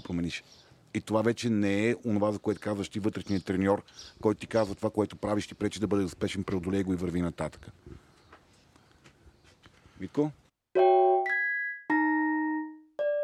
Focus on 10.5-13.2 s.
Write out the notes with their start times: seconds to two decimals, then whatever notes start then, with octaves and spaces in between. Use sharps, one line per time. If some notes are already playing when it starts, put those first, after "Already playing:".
10.75 F#4 C#5 E5 G5
11.26 G#6 B6
11.90 D#4 A#5 A#6
12.99 D5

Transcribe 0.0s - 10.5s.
промениш. И това вече не е онова, за което казваш ти вътрешният треньор, който ти казва това, което правиш, ти пречи да бъде успешен, преодолей го и върви нататък. Вико?